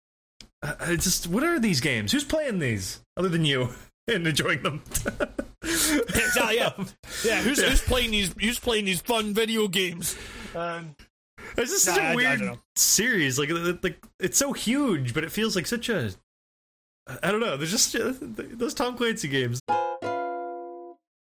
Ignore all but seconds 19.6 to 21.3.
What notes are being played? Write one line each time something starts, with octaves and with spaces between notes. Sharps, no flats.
F4 B4 C5 G#5
C#4 F4 B4 E5 F5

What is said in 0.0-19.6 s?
uh, it's just what are these games? Who's playing these other than you and enjoying them? yeah, yeah, yeah. Who's Yeah. who's playing these? Who's playing these fun video games? Um, It's just such Nah, I- I a weird don't series. Like, like it's so huge, but it feels like such a. I don't know. There's just uh, those Tom Clancy games.